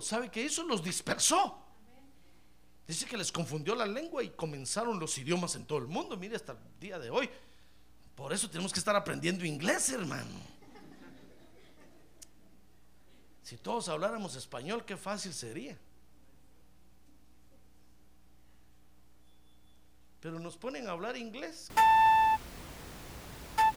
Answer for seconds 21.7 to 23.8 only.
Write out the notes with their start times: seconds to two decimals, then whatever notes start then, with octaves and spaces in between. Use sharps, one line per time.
21.77 A5
23.58 A5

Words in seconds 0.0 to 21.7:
¿sabe qué hizo? Los dispersó. Dice que les confundió la lengua y comenzaron los idiomas en todo el mundo. Mire, hasta el día de hoy. Por eso tenemos que estar aprendiendo inglés, hermano. Si todos habláramos español, qué fácil sería. Pero nos ponen a hablar inglés.